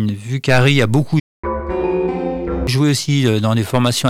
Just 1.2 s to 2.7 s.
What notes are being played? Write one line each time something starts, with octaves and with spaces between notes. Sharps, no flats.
D2 F4 G#4 C5
A#1 F#3
F3 A4 A5
C4
C2 F2 B4